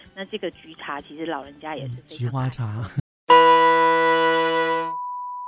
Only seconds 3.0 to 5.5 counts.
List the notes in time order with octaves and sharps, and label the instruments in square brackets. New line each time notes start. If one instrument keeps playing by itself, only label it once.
[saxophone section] E3 B4 [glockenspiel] B5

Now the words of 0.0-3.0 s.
那这个菊茶其实老人家也是非常菊花茶。